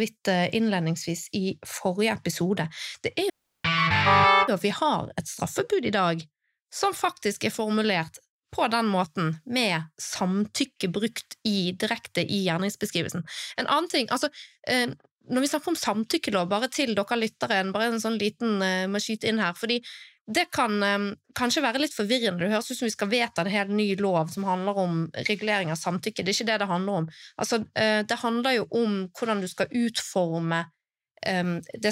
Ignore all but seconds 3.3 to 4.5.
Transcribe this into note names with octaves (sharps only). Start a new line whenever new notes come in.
E3
C#6
G2 D3 A5
G3 G4 G#4
A4